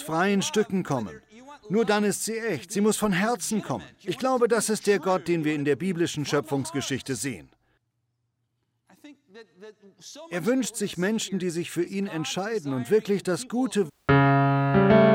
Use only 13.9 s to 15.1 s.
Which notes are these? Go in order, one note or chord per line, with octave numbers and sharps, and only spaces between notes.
C#3
G3
A3